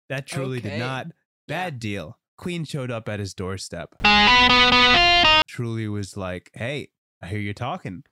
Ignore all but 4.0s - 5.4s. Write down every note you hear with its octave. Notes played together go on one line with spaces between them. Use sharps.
G#3
B3
B3
B3
F4
D#4